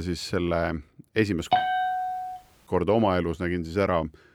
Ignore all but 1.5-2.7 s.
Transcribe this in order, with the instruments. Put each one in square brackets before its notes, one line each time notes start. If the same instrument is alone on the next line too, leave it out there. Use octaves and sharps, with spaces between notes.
[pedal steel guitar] F#5 G6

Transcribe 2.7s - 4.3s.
korda oma elus nägin siis ära